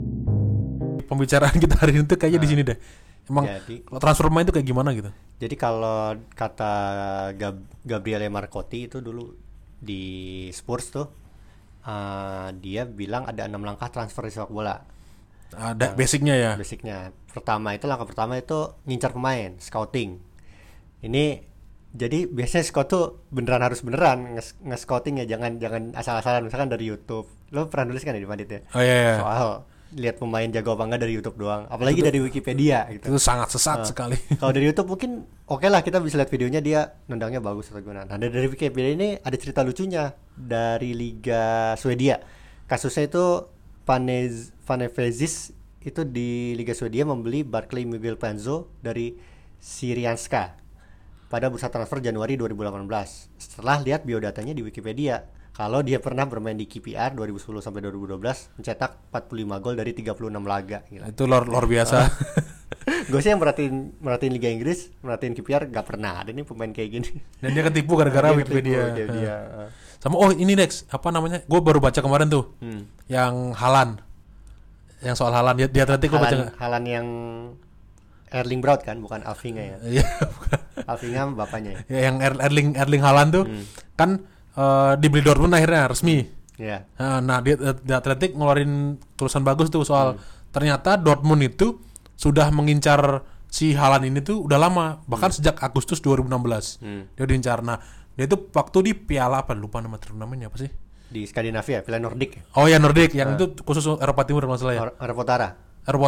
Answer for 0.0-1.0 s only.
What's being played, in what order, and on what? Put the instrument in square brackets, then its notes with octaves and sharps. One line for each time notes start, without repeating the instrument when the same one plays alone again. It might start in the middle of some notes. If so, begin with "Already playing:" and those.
Already playing: [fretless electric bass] C2 A#2 G#3
[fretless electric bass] C2 C3 D#3 [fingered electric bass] G#2
[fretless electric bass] C3 D#3